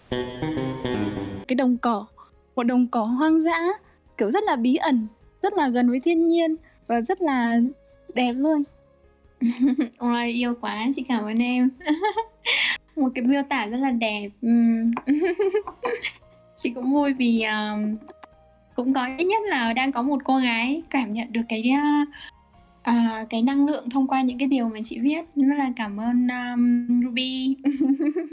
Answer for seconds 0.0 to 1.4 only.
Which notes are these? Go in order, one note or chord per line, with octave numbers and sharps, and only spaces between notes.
B2
D#3
C3
B2
G#2
G2
G2